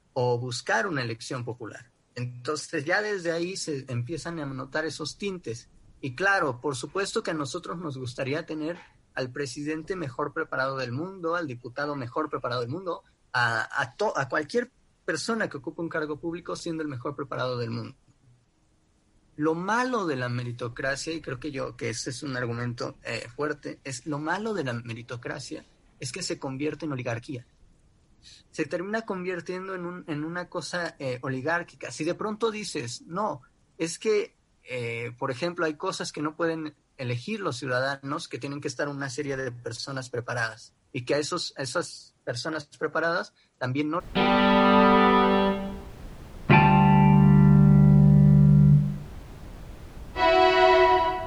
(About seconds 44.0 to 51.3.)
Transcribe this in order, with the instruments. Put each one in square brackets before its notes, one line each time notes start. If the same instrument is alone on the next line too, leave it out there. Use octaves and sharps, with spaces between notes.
[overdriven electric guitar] G3 G4 [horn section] B3 A4
[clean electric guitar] D2 G3 F4 G5 A5
[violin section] E4 F#4 E5 B5